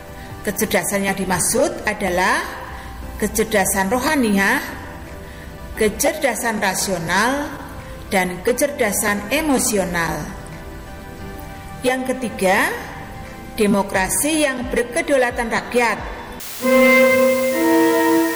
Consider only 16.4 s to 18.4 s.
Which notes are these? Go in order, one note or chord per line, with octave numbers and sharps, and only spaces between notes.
B3 C5
E4 A#4